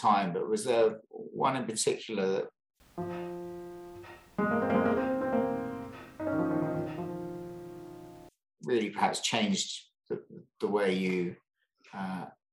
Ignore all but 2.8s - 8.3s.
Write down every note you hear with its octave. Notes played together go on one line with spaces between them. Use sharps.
F3
G#3
A#3
C4
A#3
G#3
A#3
C4
C4
A#3
D#4
C#4
D#3
F3
D#3
D#3
D#3
F3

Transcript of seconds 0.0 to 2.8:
time, but was there one in particular that